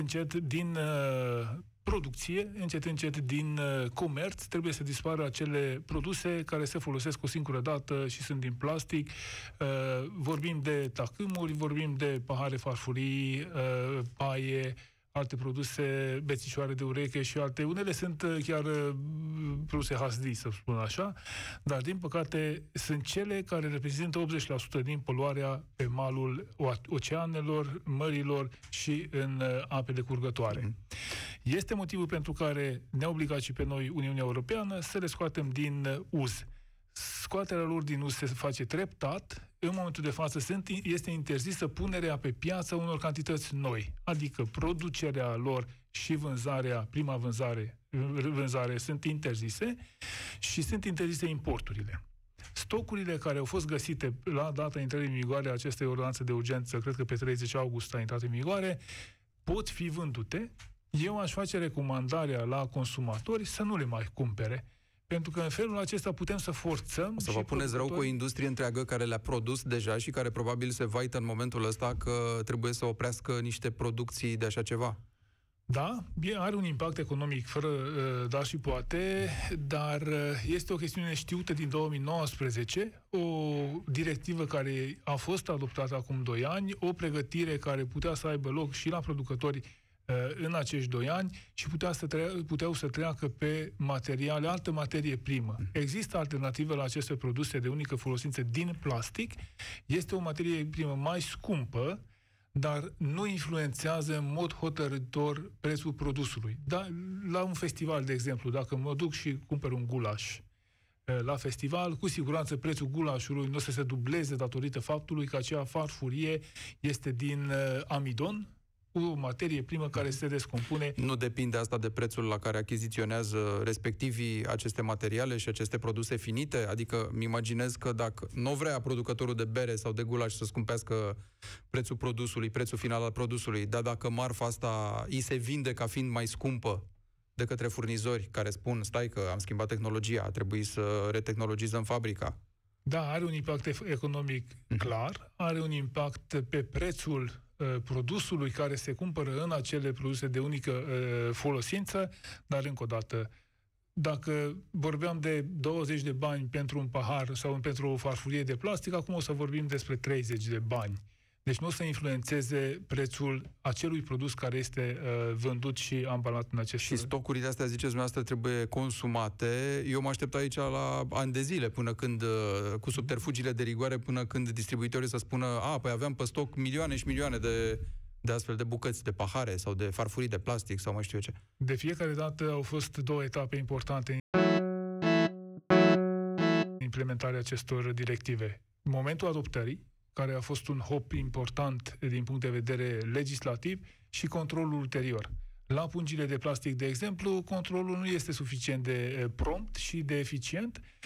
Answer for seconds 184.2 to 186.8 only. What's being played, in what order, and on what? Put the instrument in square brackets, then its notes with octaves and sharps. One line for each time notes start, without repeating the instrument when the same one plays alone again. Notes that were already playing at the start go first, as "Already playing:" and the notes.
[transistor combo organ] E3 A3 E4 [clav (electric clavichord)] F#3
[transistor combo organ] E3 A3 E4
[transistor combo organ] E3 A3 E4 [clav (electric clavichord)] F#3
[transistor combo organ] E3 A3 E4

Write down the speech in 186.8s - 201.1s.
implementarea acestor directive. Momentul adoptării, care a fost un hop important din punct de vedere legislativ, și controlul ulterior. La pungile de plastic, de exemplu, controlul nu este suficient de prompt și de eficient.